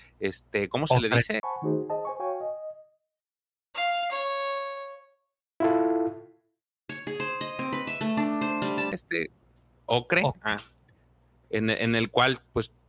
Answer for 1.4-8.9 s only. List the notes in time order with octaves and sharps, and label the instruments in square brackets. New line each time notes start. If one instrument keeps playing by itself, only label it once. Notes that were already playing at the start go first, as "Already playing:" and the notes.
[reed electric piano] C5 F#5 G#5 A5 B5 C#6
D#3 A3 D#4 F#4 G#4 C5
G#4 C5 D#5 A5
C5 G#5 C#6
F#4 C#5 F5 G5 G#5 C#6
D#5
[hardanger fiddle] F5
C#5
[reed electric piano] E4 F4 A4
[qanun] C#5
G#4
C5
D#5
C4
B4
E5
A3
D4
C5
G3
A5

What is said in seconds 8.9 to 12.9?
Este, ocre, Ah, en, en el cual, pues,